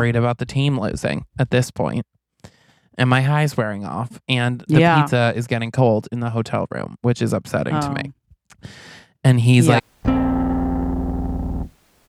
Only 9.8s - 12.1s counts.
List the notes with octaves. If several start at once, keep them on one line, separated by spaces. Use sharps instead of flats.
D#1 A#1 C3 C4